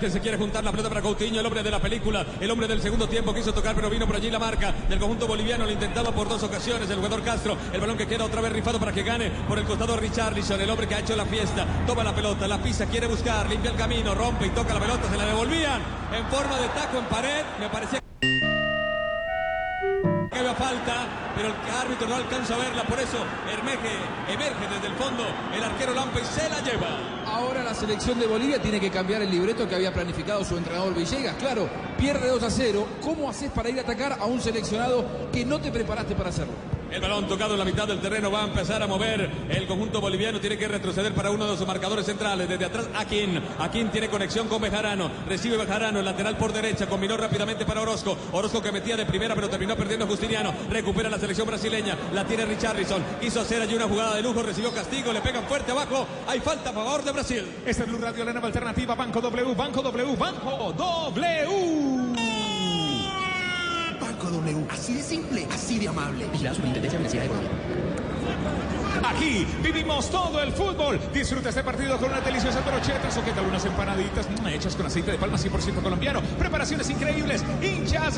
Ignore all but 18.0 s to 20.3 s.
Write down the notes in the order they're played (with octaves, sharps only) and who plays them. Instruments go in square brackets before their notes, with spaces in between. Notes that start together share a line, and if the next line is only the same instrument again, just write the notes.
[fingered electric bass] C3 [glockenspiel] A#6 F7
[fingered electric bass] D2 [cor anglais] D#5 [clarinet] E5
[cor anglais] F#5
[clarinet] G4
[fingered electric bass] G#2 D#3 F3 [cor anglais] E4 [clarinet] D5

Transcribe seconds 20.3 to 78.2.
que había falta, pero el árbitro no alcanza a verla, por eso emerge, emerge desde el fondo el arquero Lampe se la lleva. Ahora la selección de Bolivia tiene que cambiar el libreto que había planificado su entrenador Villegas. Claro, pierde 2 a 0. ¿Cómo haces para ir a atacar a un seleccionado que no te preparaste para hacerlo? El balón tocado en la mitad del terreno va a empezar a mover el conjunto boliviano. Tiene que retroceder para uno de sus marcadores centrales. Desde atrás, Akin. Akin tiene conexión con Bejarano. Recibe Bejarano, el lateral por derecha. Combinó rápidamente para Orozco. Orozco que metía de primera, pero terminó perdiendo Justiniano. Recupera la selección brasileña. La tiene Richarlison. Quiso hacer allí una jugada de lujo. Recibió castigo. Le pegan fuerte abajo. Hay falta a favor de Brasil. Este es Blue Radio, la nueva alternativa. Banco W, Banco W, Banco W. Así de simple, así de amable. Vigilado Superintendencia Financiera de Colombia. Aquí vivimos todo el fútbol. Disfruta este partido con unas deliciosas brochetas o qué unas empanaditas mm, hechas con aceite de palma 100% colombiano. Preparaciones increíbles, hinchas